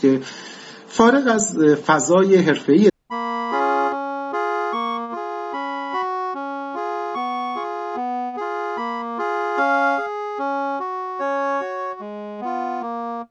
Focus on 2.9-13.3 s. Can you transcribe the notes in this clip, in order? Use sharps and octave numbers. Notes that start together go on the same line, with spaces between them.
A#3 B5
C#4 F4 G#4
C#4
F4 G#4
A#3 C#6
F4 G#4
C#4 B5
F#4
C#4
F4 G#4
B3 C#6
F4 G#4
B3
F4 G#4
A#3 B5
F4 G#4
C#4 F5
G#4
C#4
F#4
C#4 C#5
F#4
G#3
B3 F4
A#3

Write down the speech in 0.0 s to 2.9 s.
که فارغ از فضای حرفه‌ای